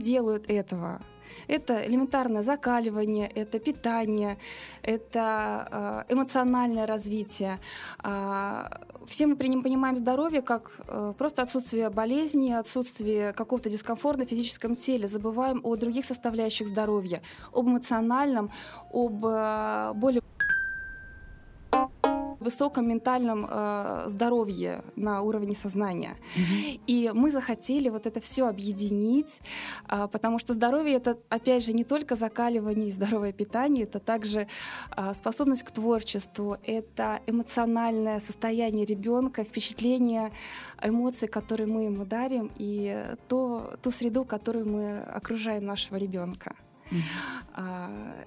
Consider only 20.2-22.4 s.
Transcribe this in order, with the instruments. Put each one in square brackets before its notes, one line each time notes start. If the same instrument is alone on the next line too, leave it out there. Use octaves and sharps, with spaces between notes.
[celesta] G#6
G6
[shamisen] C4 D4
C#4 D#4